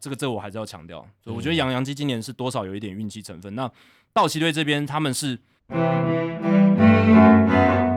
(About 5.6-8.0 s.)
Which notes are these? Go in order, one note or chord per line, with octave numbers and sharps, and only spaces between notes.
C3 E3
E3
E3 G3
G2 A3
F#2
F#2 B3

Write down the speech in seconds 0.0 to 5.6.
这个这个我还是要强调，所以我觉得杨洋基今年是多少有一点运气成分。那道奇队这边他们是，